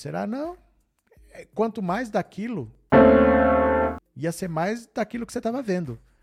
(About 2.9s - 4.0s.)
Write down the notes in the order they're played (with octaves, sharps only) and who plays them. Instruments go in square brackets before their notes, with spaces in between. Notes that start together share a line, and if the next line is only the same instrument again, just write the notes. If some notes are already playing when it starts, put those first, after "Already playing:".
[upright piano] D#2 A3 C4 C#4 C5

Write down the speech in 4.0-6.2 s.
ia ser mais daquilo que você estava vendo.